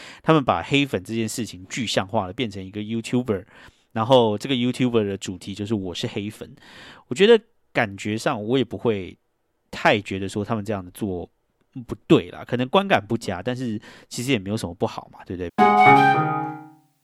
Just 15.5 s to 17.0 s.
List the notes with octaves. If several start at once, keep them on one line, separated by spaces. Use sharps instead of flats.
G#3 F#5
F#5
C#3
G5
D#3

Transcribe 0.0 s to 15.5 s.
他们把黑粉这件事情具象化了，变成一个 YouTuber，然后这个 YouTuber 的主题就是我是黑粉，我觉得感觉上我也不会太觉得说他们这样的做不对啦，可能观感不佳，但是其实也没有什么不好嘛，对不对？